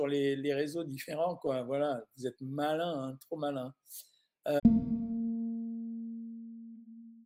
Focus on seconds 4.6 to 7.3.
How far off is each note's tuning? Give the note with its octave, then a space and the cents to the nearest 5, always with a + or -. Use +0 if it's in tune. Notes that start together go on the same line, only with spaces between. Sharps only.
A#3 -30